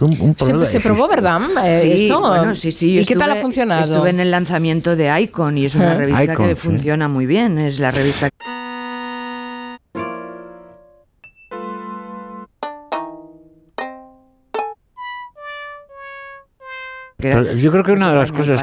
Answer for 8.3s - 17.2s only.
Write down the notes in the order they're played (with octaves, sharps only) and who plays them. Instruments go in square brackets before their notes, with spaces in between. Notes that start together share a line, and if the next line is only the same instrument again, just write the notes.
[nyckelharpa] B3 A#5
[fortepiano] F3 A#3 E4 [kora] F4 C#5 D5
[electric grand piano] E7
[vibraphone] G3 A3 C6 [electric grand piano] F4 A4 B4
[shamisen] D4
D#3 E3 D#4
C4 D#5
A4 G#5
[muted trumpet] B5
D5
C#5
C5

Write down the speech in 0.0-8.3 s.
un, un Se, problema se probó, existe. ¿verdad? Eh, Sí, esto? bueno, sí, sí. ¿Y qué tal ha estuve- funcionado? Estuve en el lanzamiento de Icon y es una Eh. revista Icon, que sí. funciona muy bien. Es la revista